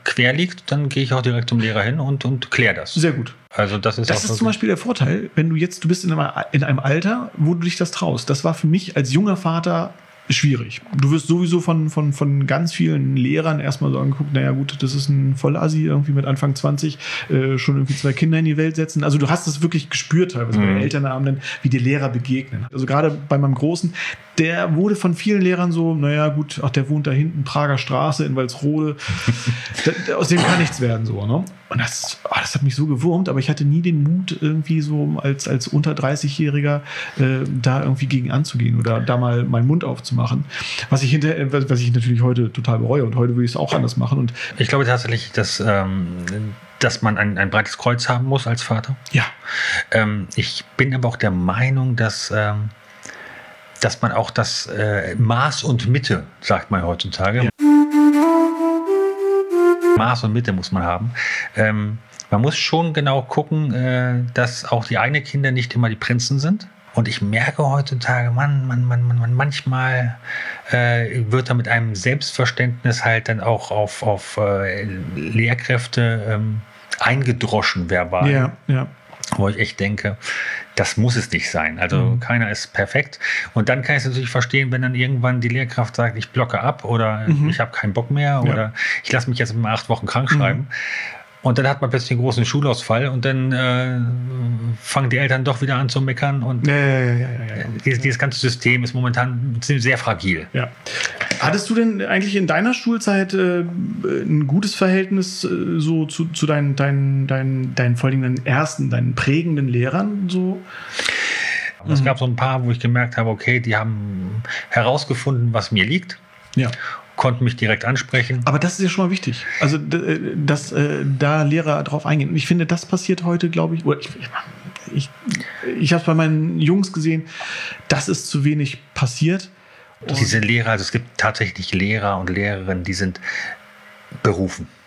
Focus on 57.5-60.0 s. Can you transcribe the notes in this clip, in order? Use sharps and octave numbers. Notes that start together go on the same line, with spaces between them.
D4
D4
D4
E4
E4
G4
G4
F4
F4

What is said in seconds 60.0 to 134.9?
Maß und Mitte muss man haben. Ähm, man muss schon genau gucken, äh, dass auch die eigenen Kinder nicht immer die Prinzen sind. Und ich merke heutzutage, man, man, man, man, manchmal äh, wird da mit einem Selbstverständnis halt dann auch auf, auf äh, Lehrkräfte ähm, eingedroschen verbal. Ja, ja. Wo ich echt denke, das muss es nicht sein. Also mhm. keiner ist perfekt. Und dann kann ich es natürlich verstehen, wenn dann irgendwann die Lehrkraft sagt, ich blocke ab oder mhm. ich habe keinen Bock mehr oder ja. ich lasse mich jetzt mal acht Wochen krank schreiben. Mhm. Und dann hat man plötzlich einen großen Schulausfall und dann äh, fangen die Eltern doch wieder an zu meckern. Und ja, ja, ja, dieses, dieses, ganze System ist momentan sehr fragil. Ja. Hattest du denn eigentlich in deiner Schulzeit äh, ein gutes Verhältnis äh, so zu, zu deinen, deinen, deinen, deinen, vor allem deinen ersten, deinen prägenden Lehrern so? Es mhm. gab so ein paar, wo ich gemerkt habe, okay, die haben herausgefunden, was mir liegt. Ja konnten mich direkt ansprechen. Aber das ist ja schon mal wichtig. Also, äh, dass äh, da Lehrer drauf eingehen. Und ich finde, das passiert heute, glaube ich, oder ich, ich, ich habe es bei meinen Jungs gesehen, das ist zu wenig passiert. Und Diese Lehrer, also es gibt tatsächlich Lehrer und Lehrerinnen, die sind berufen.